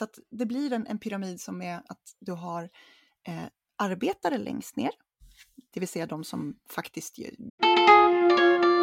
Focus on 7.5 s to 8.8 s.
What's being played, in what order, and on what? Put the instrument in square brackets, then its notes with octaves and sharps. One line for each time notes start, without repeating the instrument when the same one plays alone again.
[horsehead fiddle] F4 [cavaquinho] A4
[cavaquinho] A4
G#4
D5
C#5
D5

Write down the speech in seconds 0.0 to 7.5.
att det blir en, en pyramid som är att du har eh, arbetare längst ner, det vill säga de som faktiskt